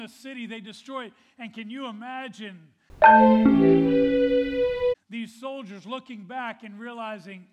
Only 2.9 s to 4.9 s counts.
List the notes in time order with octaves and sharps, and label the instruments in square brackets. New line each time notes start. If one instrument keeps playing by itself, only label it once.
[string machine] A3 C5 [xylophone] D#5 A5 G6
[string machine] E3 G4 [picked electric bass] C#4
[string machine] B4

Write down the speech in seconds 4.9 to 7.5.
these soldiers looking back and realizing,